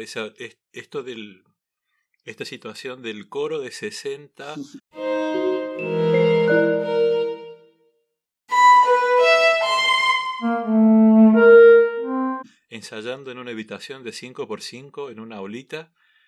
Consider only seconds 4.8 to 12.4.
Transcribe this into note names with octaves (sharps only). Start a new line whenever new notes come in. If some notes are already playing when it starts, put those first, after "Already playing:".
D#4 C5
F#4
E3 G#3 A#4 E7
C5 C7
E4 D5 F#6
A#4
B5
B4
E5
C6
A#3
A3
A#4
C4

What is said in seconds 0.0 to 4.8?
Esa, esto del, esta situación del coro de 60